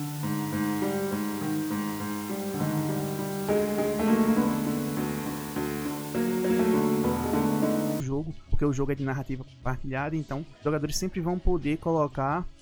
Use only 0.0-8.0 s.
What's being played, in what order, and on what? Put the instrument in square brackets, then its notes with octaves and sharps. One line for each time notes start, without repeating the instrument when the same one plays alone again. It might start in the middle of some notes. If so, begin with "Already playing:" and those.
Already playing: [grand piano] D3
[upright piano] G#2
G#2
G3
G#2
D#3
G#2
G#2
G3
[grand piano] D3
[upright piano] G#2 [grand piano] D#3
[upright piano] G3
G3
[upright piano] D2 [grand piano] G#3
[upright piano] D2 [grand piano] G#3
[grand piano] A3
[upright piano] D2 [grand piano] A#3
[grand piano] A#3
[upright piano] D3 [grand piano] B3
[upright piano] D3
D2
D2
D2
D3
[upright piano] F#3 [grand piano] A#3
[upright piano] F#3
[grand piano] A#3
A3
[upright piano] D3
[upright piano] E1 [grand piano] B3
[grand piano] G#3
[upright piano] D3 [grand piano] A3
[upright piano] D3 [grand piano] D#4